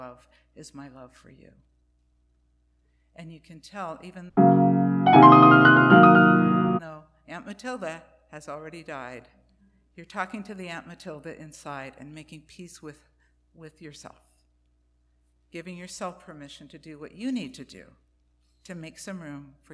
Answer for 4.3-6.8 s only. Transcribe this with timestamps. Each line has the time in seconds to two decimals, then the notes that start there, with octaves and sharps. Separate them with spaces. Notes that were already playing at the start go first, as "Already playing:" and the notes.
4.37 C#3 F#3 A#3
5.06 F#5
5.13 C3 D#3 A#3 G#5
5.22 C6
5.32 D#6
5.42 D#6
5.51 F6
5.65 F#6
5.77 F6
5.90 D#3 F#3 A#3 F6
6.03 D#6
6.15 F6